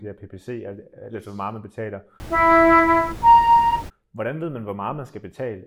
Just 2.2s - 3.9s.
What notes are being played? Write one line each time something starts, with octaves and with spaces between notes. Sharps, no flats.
E4
A#5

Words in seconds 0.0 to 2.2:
PPC, altså hvor meget man betaler.